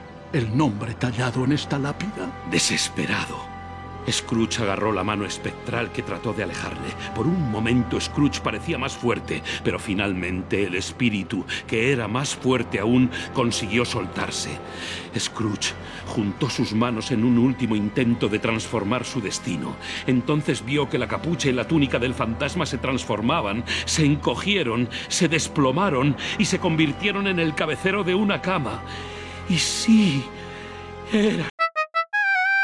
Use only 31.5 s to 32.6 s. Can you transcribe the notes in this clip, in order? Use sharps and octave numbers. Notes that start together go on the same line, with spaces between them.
E5
D#5
E5
G#5
G5
F#5
G5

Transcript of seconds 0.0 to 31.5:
el nombre tallado en esta lápida. Desesperado, Scrooge agarró la mano espectral que trató de alejarle. Por un momento Scrooge parecía más fuerte, pero finalmente el espíritu, que era más fuerte aún, consiguió soltarse. Scrooge juntó sus manos en un último intento de transformar su destino. Entonces vio que la capucha y la túnica del fantasma se transformaban, se encogieron, se desplomaron y se convirtieron en el cabecero de una cama. Y sí, era